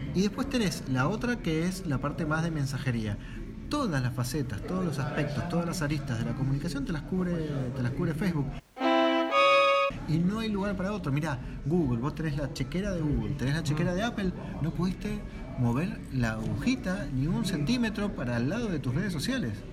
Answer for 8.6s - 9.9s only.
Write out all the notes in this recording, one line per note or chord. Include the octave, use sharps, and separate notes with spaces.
C4 E4
C#5 D#6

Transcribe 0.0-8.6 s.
Y después tenés la otra que es la parte más de mensajería. Todas las facetas, todos los aspectos, todas las aristas de la comunicación te las cubre, te las cubre Facebook